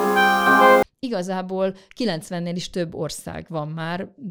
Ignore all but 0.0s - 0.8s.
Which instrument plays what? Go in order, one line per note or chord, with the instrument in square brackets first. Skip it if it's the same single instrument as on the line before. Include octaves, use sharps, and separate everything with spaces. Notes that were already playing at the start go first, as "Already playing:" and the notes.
Already playing: [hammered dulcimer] G3 C4 F4 G#4
[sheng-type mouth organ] G5
[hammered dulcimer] G#3 C4 G4 [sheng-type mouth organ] G5
[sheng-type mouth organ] C5